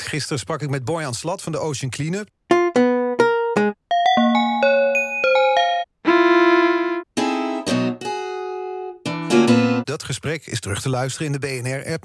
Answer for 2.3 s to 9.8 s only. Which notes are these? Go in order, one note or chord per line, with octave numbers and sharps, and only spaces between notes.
F4
B3
A#4
G#3
F5
F#5
A#3
G#5
C#5
D#7
C5
G#5
F5
E4 F4
C4 D#4 E4 G#4 A4
G#2 B2 D3 F#3 D#4
F#4 G#4
E3 D4
D3 A3 A#3 C#4 F4 F#4
A#2 B3 C4 F4 B4 A5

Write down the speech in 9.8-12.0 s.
Dat gesprek is terug te luisteren in de BNR-app...